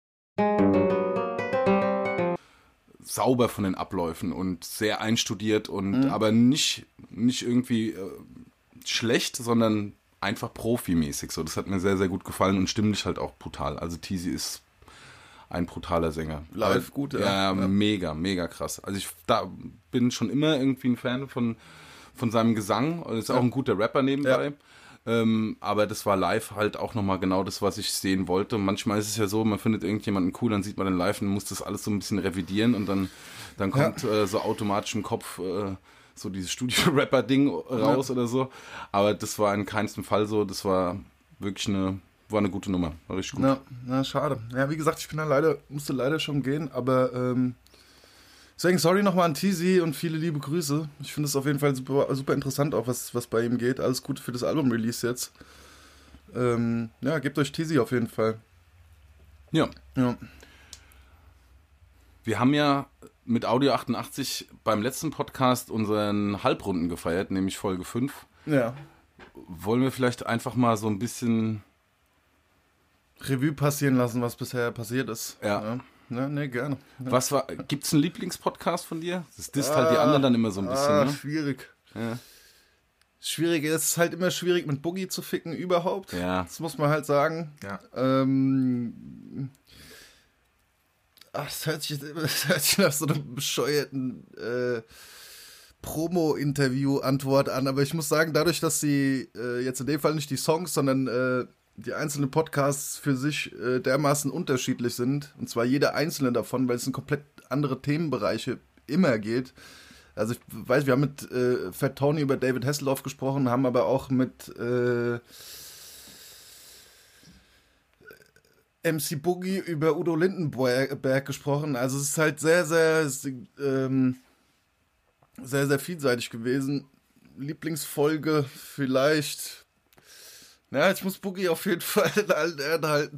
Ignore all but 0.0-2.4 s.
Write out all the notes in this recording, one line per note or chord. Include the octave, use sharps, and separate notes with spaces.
G#3
G2
F#3
B3
A#3
B4
C4
G3
C4
F#5
F3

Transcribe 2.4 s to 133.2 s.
sauber von den Abläufen und sehr einstudiert und aber nicht nicht irgendwie äh, schlecht, sondern einfach profimäßig. So, das hat mir sehr sehr gut gefallen und stimmlich halt auch brutal. Also Teasy ist ein brutaler Sänger. Live Aber- gut, ja. ja. Ja. mega, mega krass. Also ich da bin schon immer irgendwie ein Fan von von seinem Gesang. Und ist auch ein guter Rapper nebenbei. Ähm, aber das war live halt auch nochmal genau das, was ich sehen wollte. Manchmal ist es ja so, man findet irgendjemanden cool, dann sieht man den live und muss das alles so ein bisschen revidieren und dann, dann kommt äh, so automatisch im Kopf äh, so dieses Studio-Rapper-Ding raus oder so. Aber das war in keinem Fall so. Das war wirklich eine, war eine gute Nummer. War richtig gut. Na, na, schade. Ja, wie gesagt, ich bin da leider, musste leider schon gehen, aber ähm, deswegen sorry nochmal an Teasy und viele liebe Grüße. Ich finde es auf jeden Fall super, super interessant, auch was, was bei ihm geht. Alles Gute für das Album-Release jetzt. Ähm, ja, gebt euch Teasy auf jeden Fall. Ja. Ja. Wir haben ja mit Audio 88 beim letzten Podcast unseren Halbrunden gefeiert, nämlich Folge 5. Ja. Wollen wir vielleicht einfach mal so ein bisschen Revue passieren lassen, was bisher passiert ist. Ja. Ja, ja nee, gerne. Ja. Was war, gibt's einen Lieblingspodcast von dir? Das disst halt die anderen dann immer so ein bisschen, ah, ne? Schwierig. Ja. Schwierig, es ist halt immer schwierig mit Boogie zu ficken überhaupt. Ja. Das muss man halt sagen. Ja. Ähm, ach, das hört sich, das hört sich nach so einem bescheuerten äh, Promo-Interview-Antwort an, aber ich muss sagen, dadurch, dass sie äh, jetzt in dem Fall nicht die Songs, sondern äh, die einzelnen Podcasts für sich äh, dermaßen unterschiedlich sind, und zwar jeder einzelne davon, weil es in komplett andere Themenbereiche immer geht. Also ich weiß, wir haben mit äh, Fat Tony über David Hasselhoff gesprochen, haben aber auch mit äh, MC Boogie über Udo Lindenberg gesprochen. Also es ist halt sehr, sehr, ähm, sehr, sehr vielseitig gewesen. Lieblingsfolge vielleicht. Ja, ich muss Boogie auf jeden Fall in allen Ehren halten.